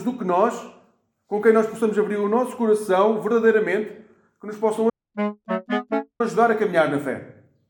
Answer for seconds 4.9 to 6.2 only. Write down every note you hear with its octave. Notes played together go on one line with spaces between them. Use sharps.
G#3
F#3 A3
G#3 B3
A3 C#4